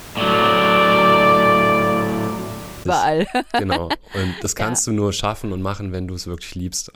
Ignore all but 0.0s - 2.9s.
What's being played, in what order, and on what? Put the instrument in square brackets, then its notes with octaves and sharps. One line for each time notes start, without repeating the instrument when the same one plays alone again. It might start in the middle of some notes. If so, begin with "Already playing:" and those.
[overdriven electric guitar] A2 F#3 [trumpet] D5